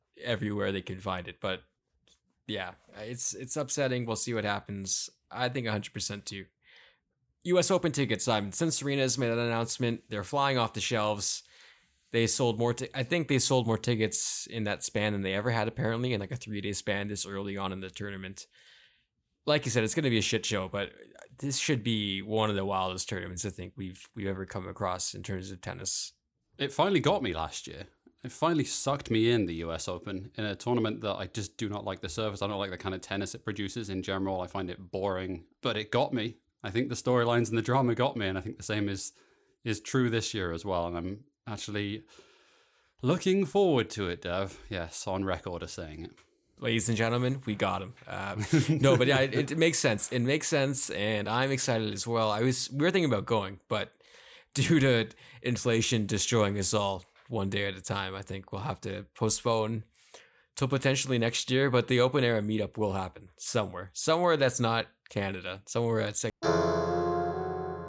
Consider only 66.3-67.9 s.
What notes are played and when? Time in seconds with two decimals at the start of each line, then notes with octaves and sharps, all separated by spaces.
66.43 F2 C#3 E3 E4
66.88 F4
67.33 F#4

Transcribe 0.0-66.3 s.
everywhere they can find it. But yeah, it's it's upsetting. We'll see what happens. I think 100% too. U.S. Open tickets. Um, since Serena's made that announcement, they're flying off the shelves. They sold more. T- I think they sold more tickets in that span than they ever had. Apparently, in like a three day span this early on in the tournament. Like you said, it's going to be a shit show, but this should be one of the wildest tournaments I think we've we've ever come across in terms of tennis. It finally got me last year. It finally sucked me in the US Open in a tournament that I just do not like the surface. I don't like the kind of tennis it produces in general. I find it boring, but it got me. I think the storylines and the drama got me, and I think the same is is true this year as well. And I'm actually looking forward to it, Dev. Yes, on record as saying it. Ladies and gentlemen, we got him. Um, no, but yeah, it, it makes sense. It makes sense, and I'm excited as well. I was we were thinking about going, but due to inflation destroying us all one day at a time, I think we'll have to postpone till potentially next year. But the open air meetup will happen somewhere, somewhere that's not Canada, somewhere that's I